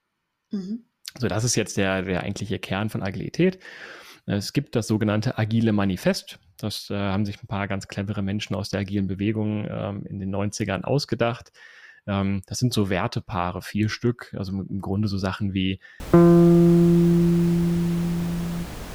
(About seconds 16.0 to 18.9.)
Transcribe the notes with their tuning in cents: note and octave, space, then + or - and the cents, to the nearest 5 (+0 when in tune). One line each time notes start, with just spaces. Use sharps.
F3 -35